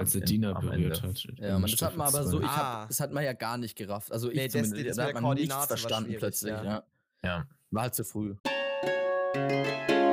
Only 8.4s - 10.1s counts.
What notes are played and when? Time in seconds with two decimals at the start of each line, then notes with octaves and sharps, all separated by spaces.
8.45 C#5 G5 A5 A#5
8.83 F#4 C#5
9.34 C#3
9.49 G#4 C6
9.64 A4 E5 G#5
9.89 G#3 C#4 F4 A4